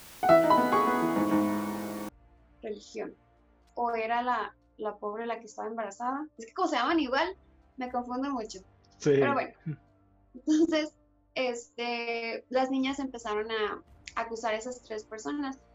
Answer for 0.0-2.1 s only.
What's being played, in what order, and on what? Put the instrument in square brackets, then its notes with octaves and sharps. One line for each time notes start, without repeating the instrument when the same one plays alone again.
[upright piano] F#5
[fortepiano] E3 [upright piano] E5
[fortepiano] D#4
[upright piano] B5
[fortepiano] B3
[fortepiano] G#4 [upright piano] C#6
[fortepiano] B3
E3
G#2
G#2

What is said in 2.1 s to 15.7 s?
religión. O era la, la pobre la que estaba embarazada. Es que como se llaman igual, me confundo mucho. Pero bueno, entonces este, las niñas empezaron a acusar a esas tres personas.